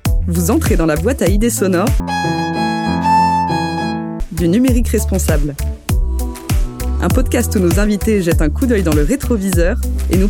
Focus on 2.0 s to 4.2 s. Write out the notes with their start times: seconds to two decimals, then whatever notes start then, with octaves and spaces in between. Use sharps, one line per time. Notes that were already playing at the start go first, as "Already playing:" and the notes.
Already playing: F2
2.08 G#5
2.24 E3
2.55 A3 G#5
2.86 F2
3.02 A5
3.18 F2
3.49 E3 G#5
3.80 A3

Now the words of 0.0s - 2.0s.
Vous entrez dans la boîte à idées sonores